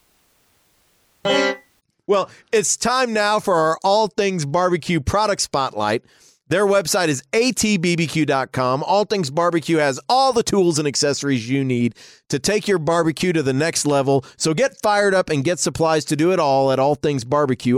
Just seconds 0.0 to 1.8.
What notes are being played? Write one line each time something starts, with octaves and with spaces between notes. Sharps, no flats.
G3 C4 C#4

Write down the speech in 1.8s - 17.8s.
Well, it's time now for our all things barbecue product spotlight. Their website is atbbq.com. All Things Barbecue has all the tools and accessories you need to take your barbecue to the next level. So get fired up and get supplies to do it all at All Things Barbecue